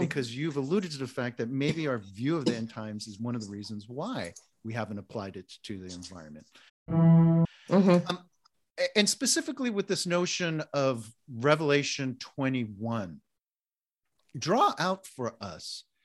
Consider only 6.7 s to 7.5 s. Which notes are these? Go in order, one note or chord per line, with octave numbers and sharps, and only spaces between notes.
E3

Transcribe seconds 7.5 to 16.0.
Mm-hmm. Um, and specifically with this notion of Revelation 21, draw out for us